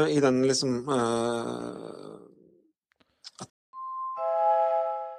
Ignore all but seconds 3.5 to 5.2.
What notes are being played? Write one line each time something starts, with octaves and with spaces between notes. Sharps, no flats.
C6
C5 E5 G#5 E6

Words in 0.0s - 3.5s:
i den liksom uh, At